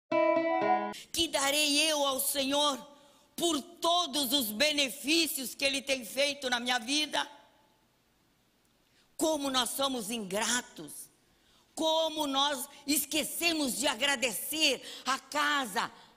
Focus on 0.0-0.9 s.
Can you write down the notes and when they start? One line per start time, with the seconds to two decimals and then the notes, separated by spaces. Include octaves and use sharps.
0.12 E4 D#5
0.30 E5
0.36 E4
0.48 F#5
0.61 G#3 E5
0.67 F#5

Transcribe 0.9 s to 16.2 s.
Que darei eu ao Senhor por todos os benefícios que Ele tem feito na minha vida? Como nós somos ingratos. Como nós esquecemos de agradecer a casa,